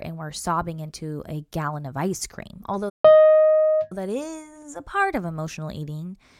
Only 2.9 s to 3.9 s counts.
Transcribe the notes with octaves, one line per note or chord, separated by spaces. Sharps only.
D#5